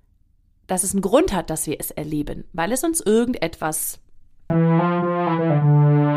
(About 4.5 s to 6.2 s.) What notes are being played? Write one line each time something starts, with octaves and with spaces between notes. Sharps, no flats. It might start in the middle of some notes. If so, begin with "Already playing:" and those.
Already playing: E3
F3
F3
E3
E3
D3
D3